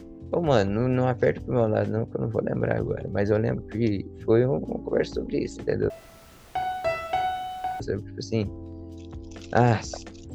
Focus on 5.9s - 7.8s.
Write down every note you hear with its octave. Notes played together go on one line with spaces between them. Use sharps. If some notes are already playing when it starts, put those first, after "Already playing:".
Already playing: E5
F#5
E5
F#5
F#5